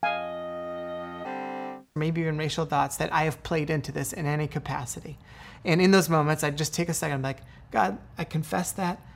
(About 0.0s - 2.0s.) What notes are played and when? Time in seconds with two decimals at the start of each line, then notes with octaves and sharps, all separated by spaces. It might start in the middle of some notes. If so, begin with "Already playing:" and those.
0.03 F2 D#5 F5 G#5
1.24 D3 G3 C4